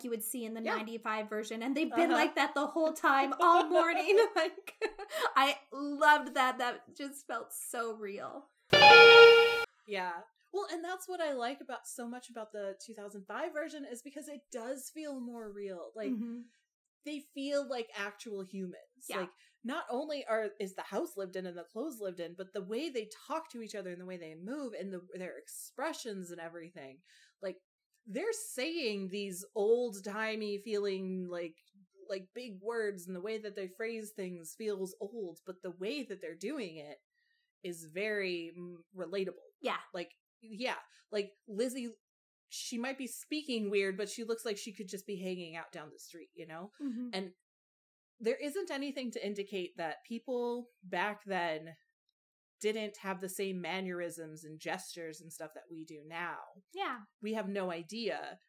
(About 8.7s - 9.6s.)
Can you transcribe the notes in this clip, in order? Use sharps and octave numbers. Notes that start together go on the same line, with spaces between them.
D5
G#5
A#4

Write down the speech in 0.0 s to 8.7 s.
you would see in the Yeah. 95 version and they've been Uh-huh. like that the whole time all morning like i loved that that just felt so real